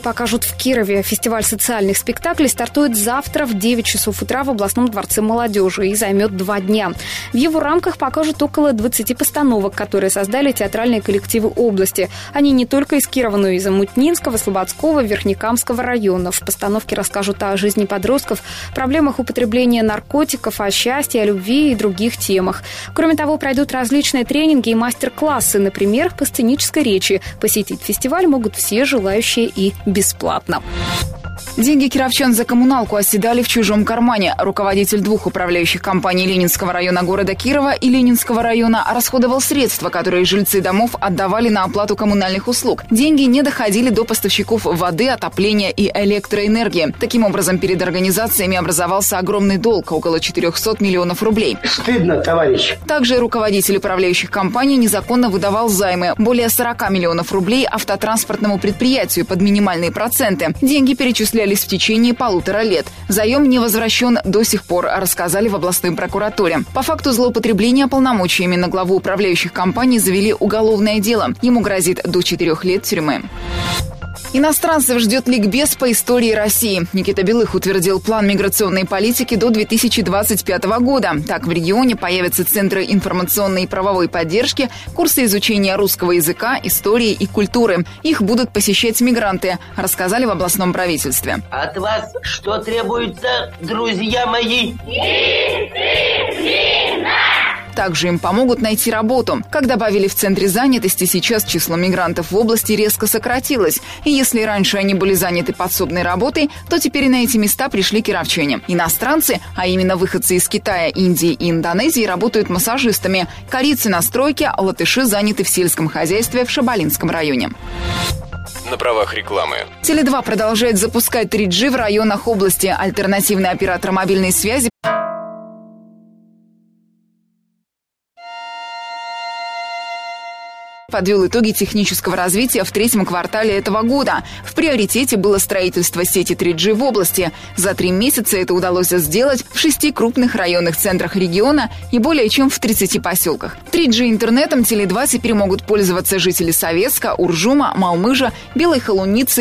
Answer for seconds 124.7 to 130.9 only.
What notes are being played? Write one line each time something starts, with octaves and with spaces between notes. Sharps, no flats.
F3 A3 D#4 E4
F5 A#5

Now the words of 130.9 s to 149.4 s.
подвел итоги технического развития в третьем квартале этого года. В приоритете было строительство сети 3G в области. За три месяца это удалось сделать в шести крупных районных центрах региона и более чем в 30 поселках. 3G интернетом Теле2 теперь могут пользоваться жители Советска, Уржума, Малмыжа, Белой Холуницы,